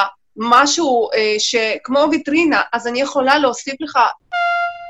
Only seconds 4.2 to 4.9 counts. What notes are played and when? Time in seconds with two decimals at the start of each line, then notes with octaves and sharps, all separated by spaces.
4.33 F5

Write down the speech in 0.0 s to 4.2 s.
משהו אה, שכמו ויטרינה, אז אני יכולה להוסיף לך